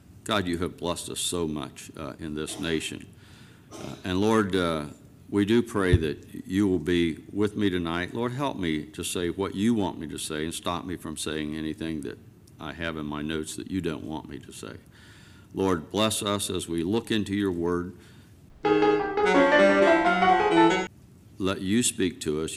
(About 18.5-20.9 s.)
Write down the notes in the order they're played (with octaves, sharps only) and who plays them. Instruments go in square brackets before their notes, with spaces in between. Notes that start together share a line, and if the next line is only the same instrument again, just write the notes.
[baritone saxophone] D#3 [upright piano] G#4
[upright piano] G#4
G4
G#4
[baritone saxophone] F#3
[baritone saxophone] F3 [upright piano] C#4 C#5
[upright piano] D4 D5
[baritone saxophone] G3
[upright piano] D4 D5
[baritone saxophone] F3
[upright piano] E4 E5
[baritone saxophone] F#3 [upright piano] F4 F5
[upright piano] F#4 F#5
[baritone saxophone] F3
[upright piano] G#4 G#5
[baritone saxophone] E3
[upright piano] A4 A5
[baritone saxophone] F#3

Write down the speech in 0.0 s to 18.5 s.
God, you have blessed us so much uh, in this nation. Uh, and Lord, uh, we do pray that you will be with me tonight. Lord, help me to say what you want me to say and stop me from saying anything that I have in my notes that you don't want me to say. Lord, bless us as we look into your word